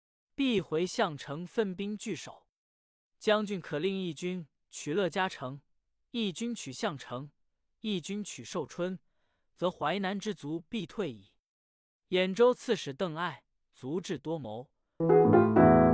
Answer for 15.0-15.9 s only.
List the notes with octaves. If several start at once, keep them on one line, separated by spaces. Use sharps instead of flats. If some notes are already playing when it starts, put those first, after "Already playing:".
Already playing: E3
F#4 G#4
A2
F4 G4
E2 E4 F#4